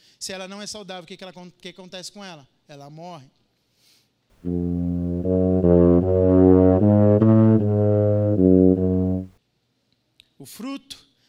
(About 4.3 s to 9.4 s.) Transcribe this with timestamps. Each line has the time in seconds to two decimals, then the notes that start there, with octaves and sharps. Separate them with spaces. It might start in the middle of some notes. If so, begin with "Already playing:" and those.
4.45 F2
5.23 F#2
5.63 F2
6.02 F#2
6.80 G#2
7.19 A2
7.58 G#2
8.36 F#2
8.75 F#2